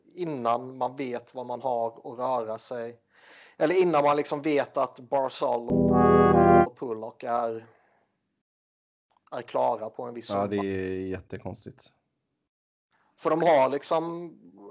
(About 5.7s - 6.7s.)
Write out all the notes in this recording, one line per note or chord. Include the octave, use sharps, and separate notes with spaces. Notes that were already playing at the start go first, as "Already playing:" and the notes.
Already playing: E2 B2 G3
F#4 G#4
F4 G4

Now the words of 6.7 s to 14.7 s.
och Pullock är, är klara på en viss Ja, summa. det är jättekonstigt. För de har liksom